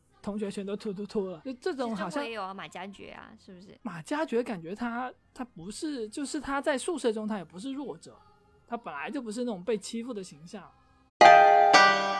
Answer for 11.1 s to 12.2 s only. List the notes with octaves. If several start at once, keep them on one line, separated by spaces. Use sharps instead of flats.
G#4 D#5 F5 G5 A5
G3 G4 F#5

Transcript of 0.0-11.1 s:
同学全都突突突了，就这种好像也有啊，马加爵啊，是不是？马加爵感觉他他不是，就是他在宿舍中他也不是弱者，他本来就不是那种被欺负的形象，